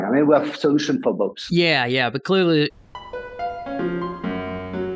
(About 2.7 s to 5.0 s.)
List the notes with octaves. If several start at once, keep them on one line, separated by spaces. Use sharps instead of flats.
B5
B4
F5
C#4
F3
C6
F#2
F#3